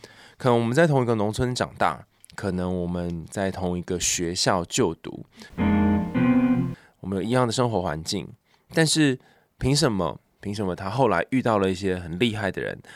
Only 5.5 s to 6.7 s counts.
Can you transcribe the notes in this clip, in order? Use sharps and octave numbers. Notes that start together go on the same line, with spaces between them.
F2 G#3 A#3 C4 D4 D#4
C3 F3 B3 C4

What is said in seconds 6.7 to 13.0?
我们有一样的生活环境，但是凭什么？凭什么他后来遇到了一些很厉害的人，